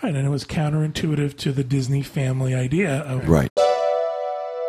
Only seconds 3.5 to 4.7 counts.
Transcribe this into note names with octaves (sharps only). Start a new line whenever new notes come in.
B4 D5 E5 F#5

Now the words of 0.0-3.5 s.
Right, and it was counterintuitive to the Disney family idea of Right.